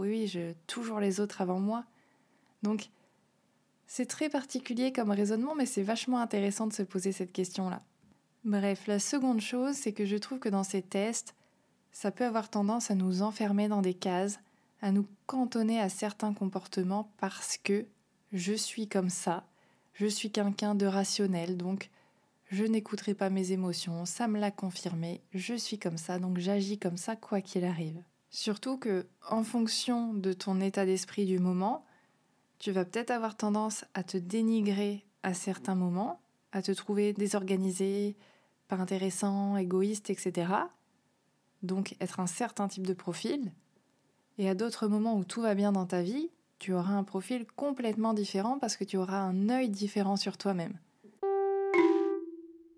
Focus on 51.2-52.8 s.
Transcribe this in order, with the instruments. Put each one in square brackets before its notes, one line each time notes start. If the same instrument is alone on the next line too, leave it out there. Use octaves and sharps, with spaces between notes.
[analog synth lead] G4
[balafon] E4 F4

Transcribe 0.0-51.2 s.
Oui, oui, toujours les autres avant moi. Donc, c'est très particulier comme raisonnement, mais c'est vachement intéressant de se poser cette question-là. Bref, la seconde chose, c'est que je trouve que dans ces tests, ça peut avoir tendance à nous enfermer dans des cases, à nous cantonner à certains comportements parce que je suis comme ça, je suis quelqu'un de rationnel, donc je n'écouterai pas mes émotions, ça me l'a confirmé, je suis comme ça, donc j'agis comme ça quoi qu'il arrive. Surtout que, en fonction de ton état d'esprit du moment, tu vas peut-être avoir tendance à te dénigrer à certains moments, à te trouver désorganisé, pas intéressant, égoïste, etc. Donc être un certain type de profil. Et à d'autres moments où tout va bien dans ta vie, tu auras un profil complètement différent parce que tu auras un œil différent sur toi-même.